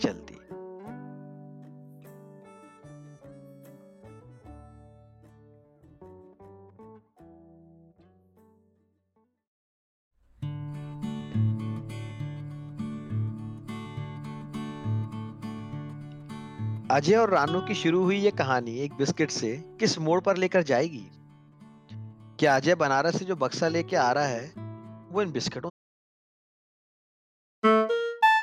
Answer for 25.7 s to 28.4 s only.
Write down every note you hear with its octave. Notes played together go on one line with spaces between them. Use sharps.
A3
A#4
A5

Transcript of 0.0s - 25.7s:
चल दी अजय और रानू की शुरू हुई ये कहानी एक बिस्किट से किस मोड़ पर लेकर जाएगी? क्या अजय बनारस से जो बक्सा लेके आ रहा है, वो इन बिस्किटों